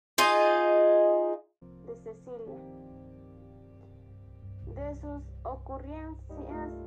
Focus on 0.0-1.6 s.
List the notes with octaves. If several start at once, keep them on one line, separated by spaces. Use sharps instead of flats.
D#4 F4 G#4 D#5